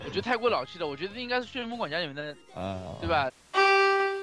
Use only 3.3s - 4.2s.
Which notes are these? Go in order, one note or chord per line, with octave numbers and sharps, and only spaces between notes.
G4